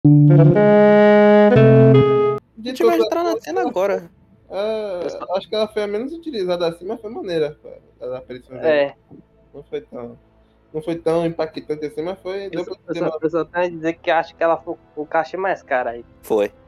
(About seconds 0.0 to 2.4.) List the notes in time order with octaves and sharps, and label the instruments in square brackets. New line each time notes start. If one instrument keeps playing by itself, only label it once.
[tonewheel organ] D3
[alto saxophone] F3
E3
F3
G#3
B3
[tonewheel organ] C3 [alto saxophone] A3
[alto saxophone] G#4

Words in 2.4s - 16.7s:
A gente vai entrar na formas, agora. é, acho que ela foi a menos utilizada assim, mas foi maneira. Ela aparição. É, Não foi tão. Não foi tão impactante assim, mas foi. eu Deu pra eu só, eu só tenho a dizer que acho que ela foi o cachê mais caro aí. Foi.